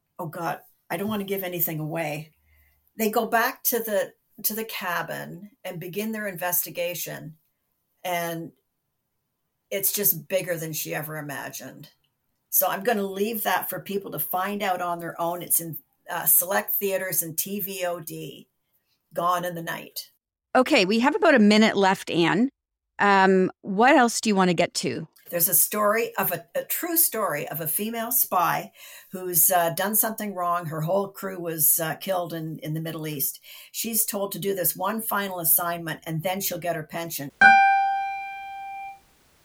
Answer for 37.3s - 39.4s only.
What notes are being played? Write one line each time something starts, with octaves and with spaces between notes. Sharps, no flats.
G5 F#6 G6